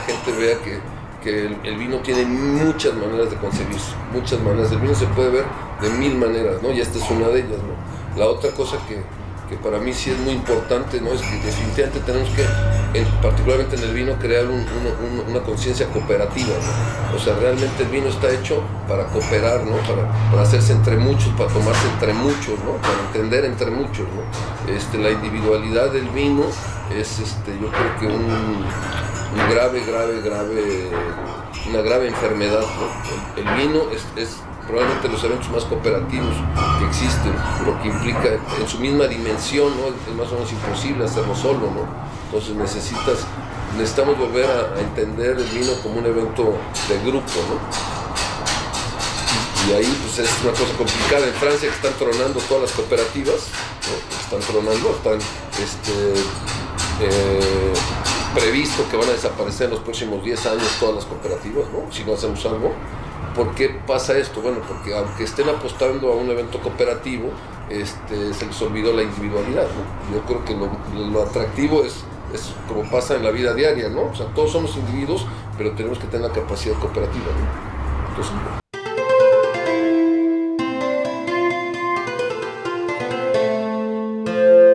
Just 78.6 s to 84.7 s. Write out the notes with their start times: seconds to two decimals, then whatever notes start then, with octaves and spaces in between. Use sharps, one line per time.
78.74 G4
78.86 A4
78.97 C5
79.09 C5
79.20 B4
79.32 A4
79.43 G4
79.54 F4
79.66 E4
80.59 C4
80.81 D4
81.05 E4
81.27 F4
81.50 F4
81.74 F4
81.96 G4
82.07 B4
82.19 B4
82.30 A4
82.42 G4
82.65 F4
82.88 D4
83.00 B3
83.11 C4
83.34 A3
84.26 F3